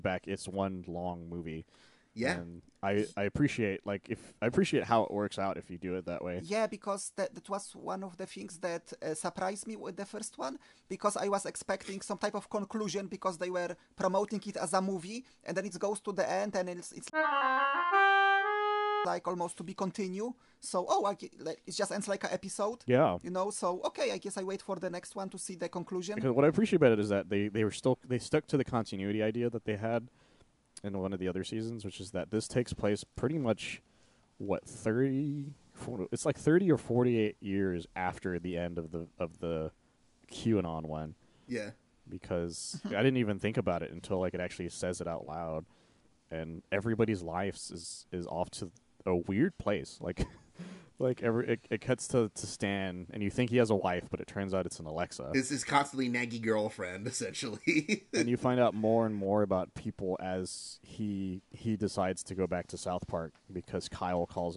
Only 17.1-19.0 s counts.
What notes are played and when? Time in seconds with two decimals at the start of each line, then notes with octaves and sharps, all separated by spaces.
17.14 D#4
17.23 D4
17.32 C#4
17.42 C4
17.58 C#4
17.75 F4
17.92 G4
18.43 G#4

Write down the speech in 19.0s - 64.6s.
like almost to be continue. So, oh, I, like, it just ends like an episode. Yeah. You know, so, okay, I guess I wait for the next one to see the conclusion. Because what I appreciate about it is that they, they were still they stuck to the continuity idea that they had in one of the other seasons, which is that this takes place pretty much what 30 40 it's like 30 or 48 years after the end of the of the QAnon one. Yeah. because I didn't even think about it until like it actually says it out loud. And everybody's lives is is off to a weird place. Like like every it, it cuts to, to Stan, and you think he has a wife, but it turns out it's an Alexa. This is constantly naggy girlfriend, essentially. and you find out more and more about people as he he decides to go back to South Park because Kyle calls